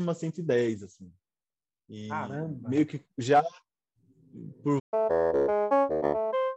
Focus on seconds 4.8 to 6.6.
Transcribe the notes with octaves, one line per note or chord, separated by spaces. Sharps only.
A3
E2
C#2
G#3
C#4
D#2
D2
A3
C5